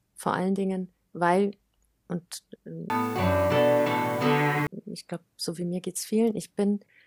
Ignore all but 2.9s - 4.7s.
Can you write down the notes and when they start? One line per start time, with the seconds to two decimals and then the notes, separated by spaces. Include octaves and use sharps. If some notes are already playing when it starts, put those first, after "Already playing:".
Already playing: A2 B3 A4
3.16 F#2 E3 D4 F#4
3.50 B2 E3 D4 A4
3.86 A2 E3 D4 A4
4.21 D3 F#3 B3 F#4 A4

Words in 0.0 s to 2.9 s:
vor allen Dingen, weil und äh,